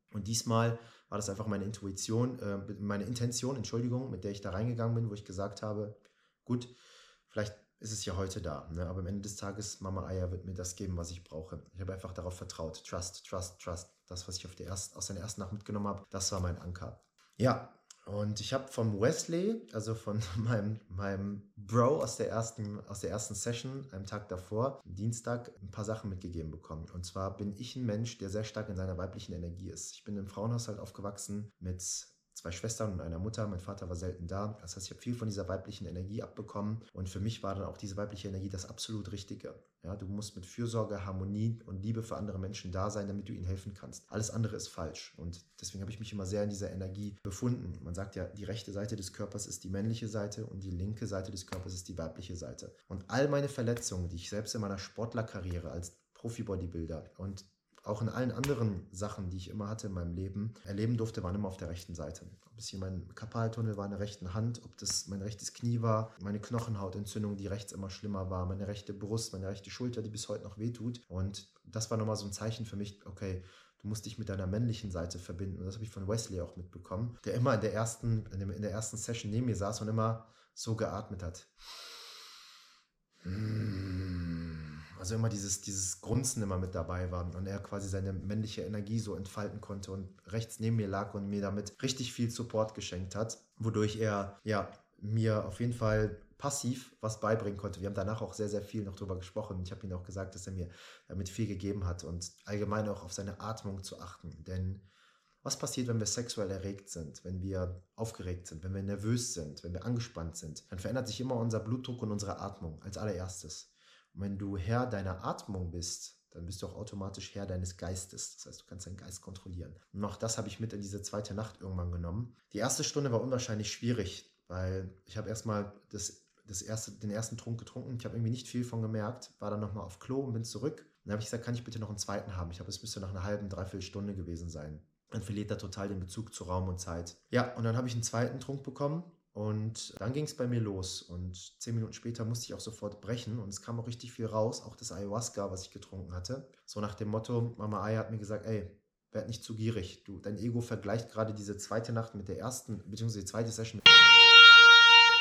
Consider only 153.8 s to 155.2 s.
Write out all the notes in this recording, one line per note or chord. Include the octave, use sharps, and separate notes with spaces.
A#4